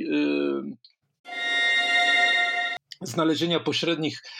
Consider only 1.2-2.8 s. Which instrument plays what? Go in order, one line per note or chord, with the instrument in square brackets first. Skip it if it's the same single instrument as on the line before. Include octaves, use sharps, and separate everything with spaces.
[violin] F5 A#6